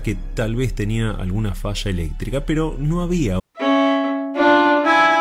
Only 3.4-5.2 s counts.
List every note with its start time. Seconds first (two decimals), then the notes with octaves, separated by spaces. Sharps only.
3.57 C#4 E5
4.37 D4 F4
4.85 E4 G#5